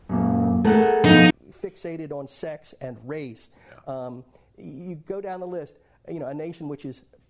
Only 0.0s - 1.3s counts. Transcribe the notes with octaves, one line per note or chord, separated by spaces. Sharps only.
F#2 A#2
A3 G#4 A#4 E5 F#5
B2 F3 D#4